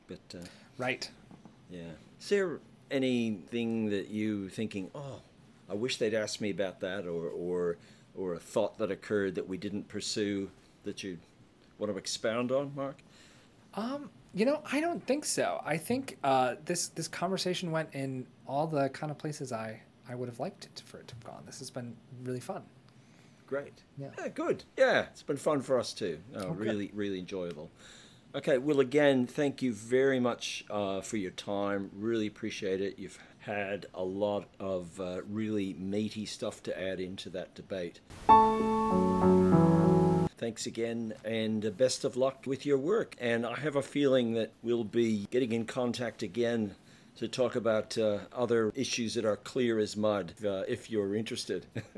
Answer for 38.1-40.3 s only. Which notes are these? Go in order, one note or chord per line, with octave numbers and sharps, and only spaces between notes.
A3 A5 C#6
A3
F#2
F#2
E3
F#2